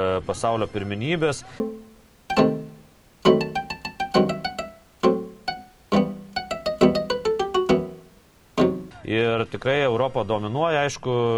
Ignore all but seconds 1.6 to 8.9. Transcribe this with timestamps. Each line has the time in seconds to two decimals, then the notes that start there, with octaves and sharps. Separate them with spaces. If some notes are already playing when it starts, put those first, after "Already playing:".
Already playing: A3 C4
2.30 G5
2.37 C3 D#3 A3 C4 A5
3.25 F#2 D#3 F#3 A3 C4 B5
3.41 A5
3.56 G5
3.70 A5
3.85 A5
4.00 G5
4.14 G2 D#3 F#3 C4 F#5
4.29 E5
4.45 F#5
4.59 E5
5.04 A2 F#3 C4
5.48 F#5
5.92 G2 E3 G3 B3
6.36 F#5
6.51 E5
6.66 D#5
6.81 E2 B2 G3 B3 E5
6.95 D#5
7.10 B4
7.25 A4
7.40 G4
7.55 F#4
7.69 F#2 E3 B3 E4
8.58 E2 C3 F#3 D#4